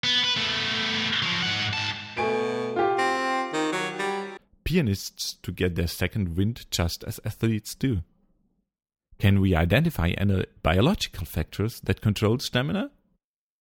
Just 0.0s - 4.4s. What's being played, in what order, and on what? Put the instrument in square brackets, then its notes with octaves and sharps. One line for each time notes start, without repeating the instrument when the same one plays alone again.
[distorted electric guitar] B3
B4
A3 B3
F3 F#3
G#2 F#5
G#2 A5
[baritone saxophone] B2 [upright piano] A3 G#5 D7
[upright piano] F4 G4
[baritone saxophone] C4
D#3
F#3
G3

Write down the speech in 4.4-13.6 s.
pianists to get their second wind just as athletes do. Can we identify any biological factors that control stamina?